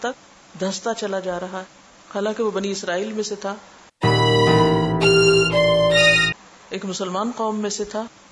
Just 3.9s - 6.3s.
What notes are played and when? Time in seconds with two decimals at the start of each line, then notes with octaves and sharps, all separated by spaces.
4.03 D#1 B5
4.47 A1
5.01 G4 F6
5.53 D5 C6
5.92 D#6 F6 A#6